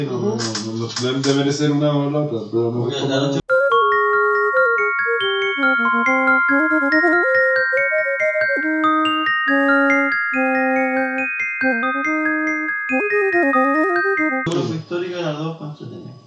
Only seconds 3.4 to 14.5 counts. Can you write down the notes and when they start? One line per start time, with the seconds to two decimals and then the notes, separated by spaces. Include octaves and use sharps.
3.50 C5 F6
3.60 C#5
3.71 A#4 C#6
3.82 G#4
3.92 A#6
4.13 F6
4.35 A#6
4.53 C5 F6
4.66 A#4
4.78 G#4 C#7
4.99 G#6
5.06 A#4
5.21 G4 G7
5.42 C#7
5.57 C#4
5.63 C4 F6
5.78 A#3
5.85 C6
5.92 A#3
6.06 C4 C7
6.27 F6
6.49 C#4 G#6
6.60 D#4
6.70 D#4 F6
6.81 C#4
6.91 D#4 A#6
7.02 F4
7.08 D#4
7.13 F4 F6
7.23 C5
7.35 A#6
7.56 G6
7.72 C5
7.77 C#5 C#7
7.91 D#5
7.98 A#6
8.05 C#5
8.20 D#5 C7
8.34 D#5
8.41 G6
8.48 C#5
8.57 C#4
8.62 D#4 G6
8.84 D#6
9.05 F7
9.26 A#6
9.47 C#4 G#6
9.69 F6
9.90 C7
10.12 G#6
10.33 C4 D#7
10.55 A#6
10.76 C#7
10.97 G6
11.18 D#7
11.40 C7
11.61 C4 G6
11.72 A#3
11.83 C4 D#6
11.94 C#4
12.05 D#4 C7
12.25 G#6
12.47 C7
12.68 G#6
12.89 C4 D#7
13.00 G#4
13.10 G#4 A#6
13.22 G4
13.33 F4 A#6
13.43 C#4
13.53 C4 D#6
13.64 C#4
13.74 D#4 A#6
13.84 G4
13.89 F4
13.96 G6
14.03 G4
14.17 D#4 C7
14.31 C4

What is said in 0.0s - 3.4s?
No, no, no, no deben de merecer una o la otra, pero gustó la noche